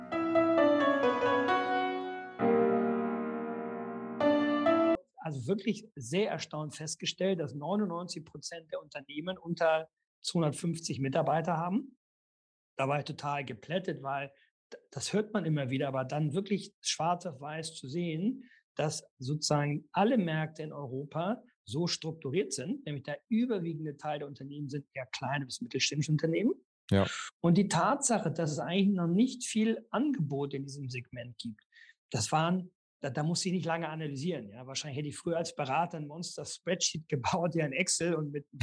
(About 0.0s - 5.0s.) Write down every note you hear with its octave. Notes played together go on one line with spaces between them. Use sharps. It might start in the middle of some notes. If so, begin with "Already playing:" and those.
Already playing: B1
E4 E5
E4 E5
D4 D5
C#4 C#5
B3 B4
B4
C#4 C#5
F#4
B1 A#2 G3 A#3
D4 D5
E4 E5